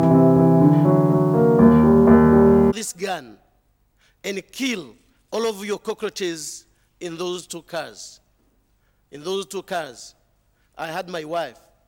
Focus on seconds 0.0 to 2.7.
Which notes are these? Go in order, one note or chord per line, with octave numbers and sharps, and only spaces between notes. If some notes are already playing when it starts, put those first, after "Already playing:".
Already playing: C3 E3
C3
E3
D3
F#3
F#3
A#3
D#2
G3
D#2
G3